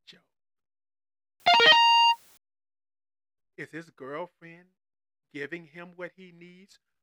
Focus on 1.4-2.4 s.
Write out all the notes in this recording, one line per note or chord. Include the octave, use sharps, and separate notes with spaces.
F5
A#5
A#4
D#5
A#5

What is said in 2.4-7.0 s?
Is his girlfriend giving him what he needs